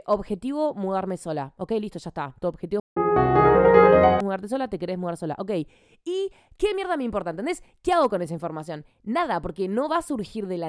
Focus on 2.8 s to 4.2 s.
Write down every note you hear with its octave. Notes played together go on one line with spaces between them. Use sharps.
F3 G#4
C2 F#4
D#3 G#4
A#4
F#3 C5
A#4
F#3 G#4
C5
F2 D#5
F#5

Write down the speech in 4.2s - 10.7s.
es mudarte sola, te querés mudar sola. Ok. ¿Y qué mierda me importa? ¿Entendés? ¿Qué hago con esa información? Nada, porque no va a surgir de la